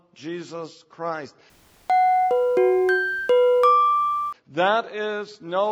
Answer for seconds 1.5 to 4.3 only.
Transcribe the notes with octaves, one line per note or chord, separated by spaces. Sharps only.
F#5
B4
F#4
G6
B4
D6